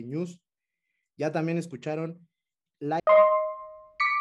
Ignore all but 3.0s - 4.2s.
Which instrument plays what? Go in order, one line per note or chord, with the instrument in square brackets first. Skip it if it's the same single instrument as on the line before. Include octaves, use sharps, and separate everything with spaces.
[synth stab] D#5 C6
D6 B6 C#7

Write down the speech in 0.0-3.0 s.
News. Ya también escucharon la